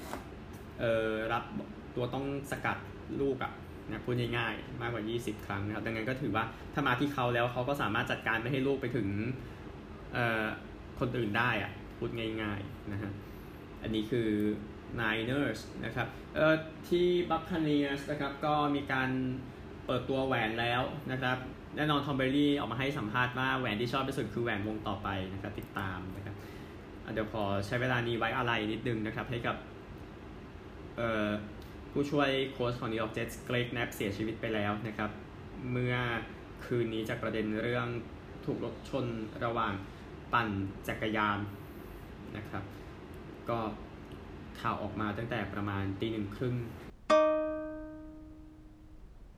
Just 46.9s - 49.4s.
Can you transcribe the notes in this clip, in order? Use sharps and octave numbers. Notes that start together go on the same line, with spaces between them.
D#4 D6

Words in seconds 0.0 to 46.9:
เอ่อรับตัวต้องสกัดลูกอะ นะพูดง่ายๆมากกว่า 20 ครั้งนะครับดังนั้นก็ถือว่า ถ้ามาที่เขาแล้วเขาก็สามารถจัดการไม่ให้ลูกไปถึงคนอื่นได้อะพูดง่ายๆนะฮะอันนี้คือ Niners นะครับเอ่อ ที่ Buccaneers นะครับก็มีการ เปิดตัวแหวนแล้วนะครับแน่นอนทอมเบอรี่ออกมาให้สัมภาษณ์ว่าแหวนที่ชอบที่สุดคือแหวนวงต่อไปนะครับติดตามนะครับเดี๋ยวขอใช้เวลานี้ไว้อะไรนิดนึงนะครับให้กับผู้ช่วยโค้ชของนิวยอร์กเจ็ตส์เกรกแนปเสียชีวิตไปแล้วนะครับเมื่อคืนนี้จากประเด็นเรื่องถูกรถชนระหว่างปั่นจักรยานนะครับก็ข่าวออกมาตั้งแต่ประมาณตีหนึ่งครึ่ง